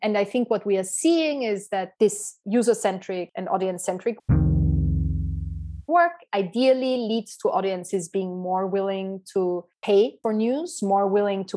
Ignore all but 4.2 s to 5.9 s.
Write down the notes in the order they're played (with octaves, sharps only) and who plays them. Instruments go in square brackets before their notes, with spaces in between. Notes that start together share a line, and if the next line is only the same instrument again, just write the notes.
[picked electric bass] C2 F2 C3 D#3